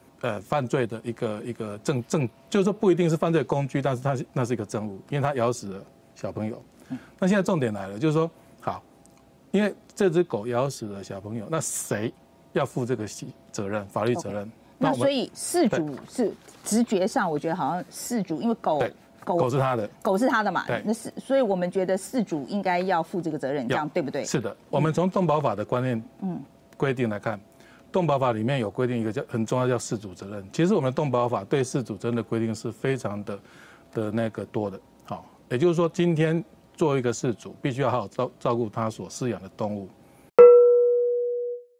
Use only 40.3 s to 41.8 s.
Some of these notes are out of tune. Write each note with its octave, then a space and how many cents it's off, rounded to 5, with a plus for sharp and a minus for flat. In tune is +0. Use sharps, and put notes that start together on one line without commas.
B4 -35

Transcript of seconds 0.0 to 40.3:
呃犯罪的一个一个证证，就是说不一定是犯罪工具，但是它那是一个证物，因为它咬死了小朋友。那现在重点来了，就是说，好，因为这只狗咬死了小朋友，那谁要负这个责责任，法律责任。那所以事主是直觉上，我觉得好像事主，因为狗对狗是他的，狗是他的嘛，对那是所以我们觉得事主应该要负这个责任，这样要对不对？是的，我们从动保法的观念嗯规定来看，动保法里面有规定一个叫很重要叫事主责任。其实我们动保法对事主责任的规定是非常的的那个多的。好，也就是说，今天作为一个事主，必须要好好照照顾他所饲养的动物，